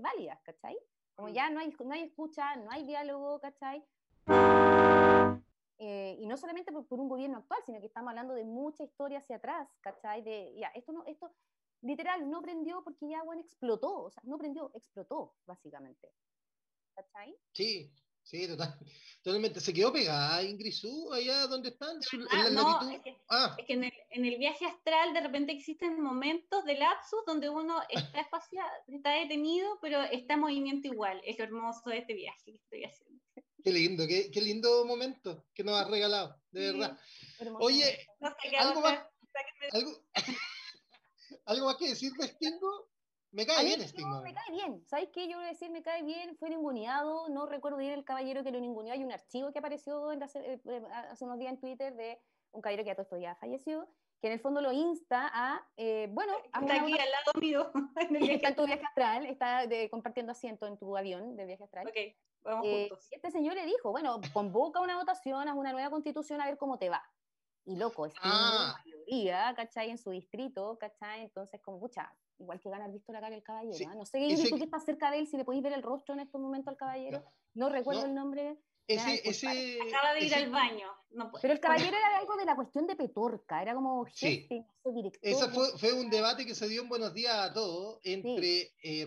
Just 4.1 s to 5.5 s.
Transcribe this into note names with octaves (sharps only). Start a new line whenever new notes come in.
G2 B3 D#4